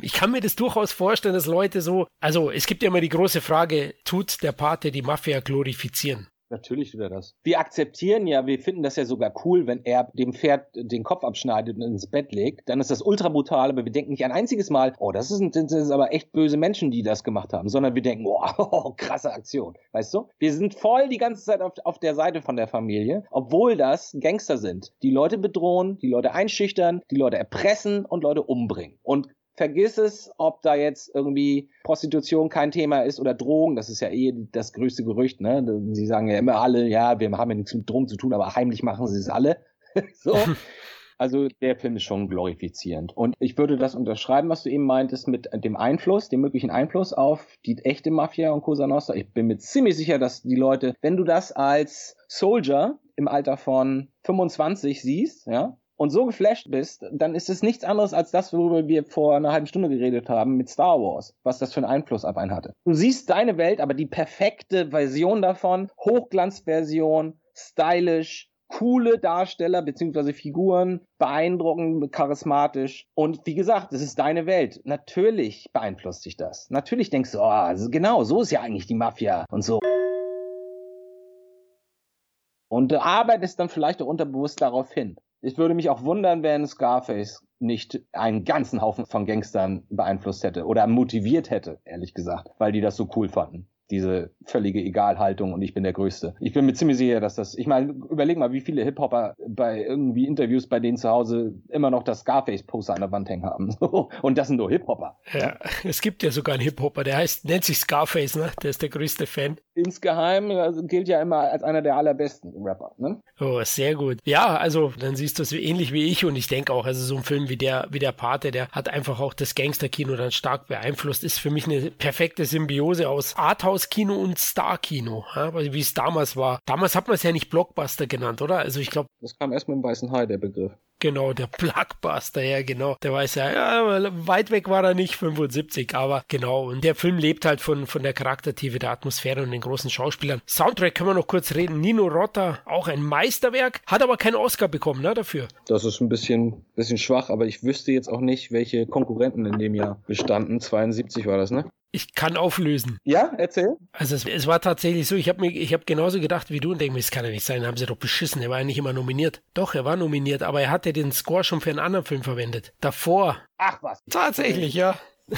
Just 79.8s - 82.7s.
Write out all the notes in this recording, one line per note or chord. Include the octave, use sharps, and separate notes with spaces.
F#4 D#5